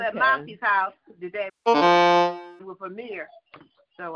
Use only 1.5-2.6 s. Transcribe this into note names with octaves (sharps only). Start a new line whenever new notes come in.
A#3
D3
F3